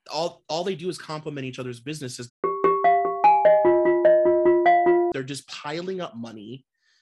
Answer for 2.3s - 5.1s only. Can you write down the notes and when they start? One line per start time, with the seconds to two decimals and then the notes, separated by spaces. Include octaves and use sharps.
2.44 G4
2.64 G4
2.84 F5
3.05 G4
3.24 G#5
3.45 D#5
3.65 F4
3.85 F4
4.05 D#5
4.25 F4
4.45 F4
4.66 F5
4.86 F4